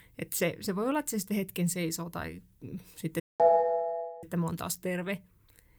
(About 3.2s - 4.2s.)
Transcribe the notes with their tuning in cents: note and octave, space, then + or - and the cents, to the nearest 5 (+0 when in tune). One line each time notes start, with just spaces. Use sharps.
B4 +0 E5 +25 G#5 +0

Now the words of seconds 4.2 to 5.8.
että mä oon taas terve.